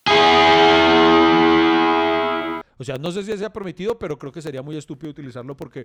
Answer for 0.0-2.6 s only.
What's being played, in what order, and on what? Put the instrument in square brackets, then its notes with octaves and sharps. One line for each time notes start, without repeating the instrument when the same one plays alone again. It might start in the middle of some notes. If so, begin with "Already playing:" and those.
[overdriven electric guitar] E4 G#4